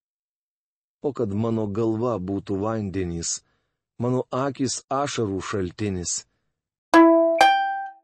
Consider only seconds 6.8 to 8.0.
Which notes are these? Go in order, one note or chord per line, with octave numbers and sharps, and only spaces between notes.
E4
G5